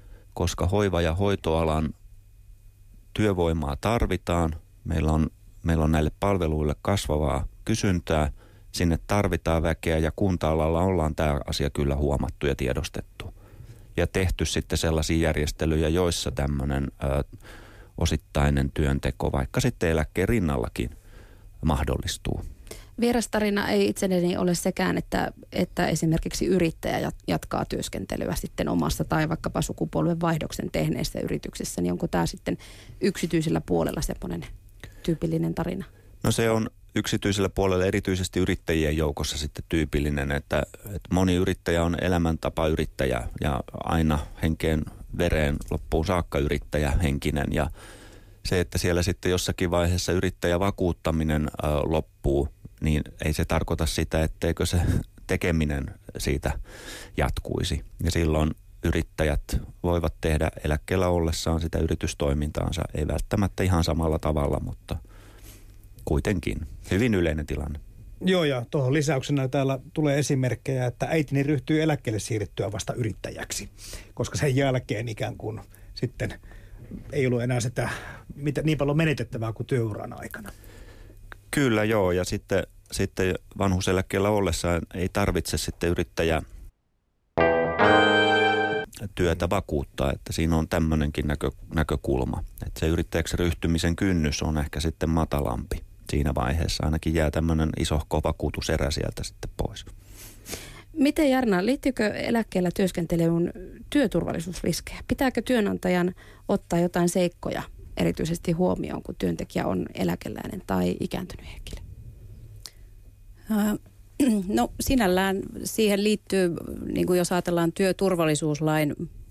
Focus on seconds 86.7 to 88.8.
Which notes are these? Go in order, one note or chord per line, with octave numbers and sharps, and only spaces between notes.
E2 G4
G#2 G#3 A#3 A4 G5